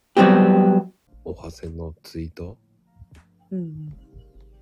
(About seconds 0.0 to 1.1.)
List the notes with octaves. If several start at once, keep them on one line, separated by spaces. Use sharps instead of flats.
F#3 G3 B3 C4 G4